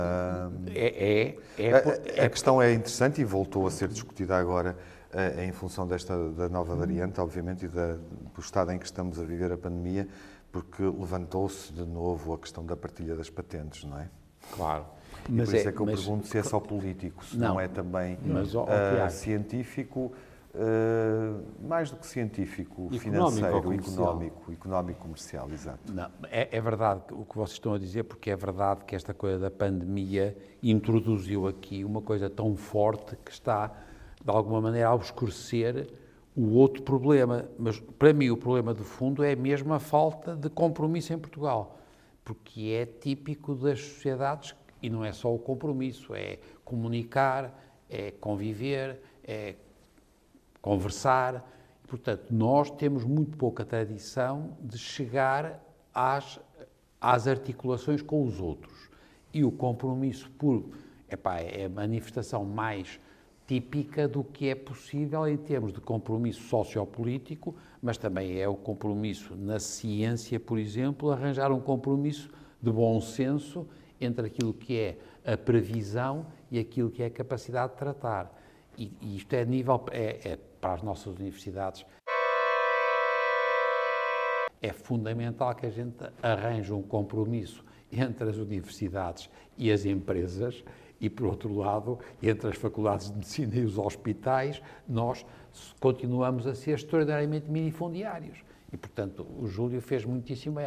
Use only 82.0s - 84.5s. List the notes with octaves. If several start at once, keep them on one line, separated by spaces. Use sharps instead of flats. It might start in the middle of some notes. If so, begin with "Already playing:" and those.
B4 C5 D5 E5 C#6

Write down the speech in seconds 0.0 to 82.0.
é, é, é, a, a, questão é interessante e voltou a ser discutida agora em função desta da nova variante, obviamente, e da, do estado em que estamos a viver a pandemia, porque levantou-se de novo a questão da partilha das patentes, não é? Claro. E mas por isso é, é que eu mas, pergunto se é só político, se não, não é também mas, uh, científico, uh, mais do que científico, económico financeiro, económico, económico, comercial, exato. Não, é, é, verdade o que vocês estão a dizer, porque é verdade que esta coisa da pandemia introduziu aqui uma coisa tão forte que está, de alguma maneira, a obscurecer o outro problema. Mas, para mim, o problema de fundo é mesmo a falta de compromisso em Portugal, porque é típico das sociedades e não é só o compromisso, é comunicar, é conviver, é conversar. Portanto, nós temos muito pouca tradição de chegar às, às articulações com os outros. E o compromisso por, epá, é a manifestação mais típica do que é possível em termos de compromisso sociopolítico, mas também é o compromisso na ciência, por exemplo, arranjar um compromisso de bom senso entre aquilo que é a previsão e aquilo que é a capacidade de tratar. E, e isto é nível, é, é, para as nossas universidades,